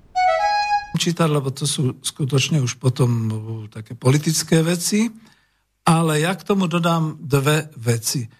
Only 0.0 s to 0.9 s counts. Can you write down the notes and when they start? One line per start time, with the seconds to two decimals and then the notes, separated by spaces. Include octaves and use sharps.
0.15 F#5
0.27 E5
0.38 G#5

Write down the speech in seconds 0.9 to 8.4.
čítať, lebo to sú skutočne už potom uh, také politické veci, ale ja k tomu dodám dve veci.